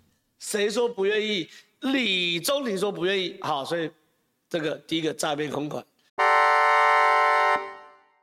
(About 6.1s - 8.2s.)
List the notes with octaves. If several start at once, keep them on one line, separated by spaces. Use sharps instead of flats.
G4 A4 D5 F#5 A#5 C6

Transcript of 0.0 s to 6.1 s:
谁说不愿意？李中庭说不愿意。好，所以这个第一个诈骗公款，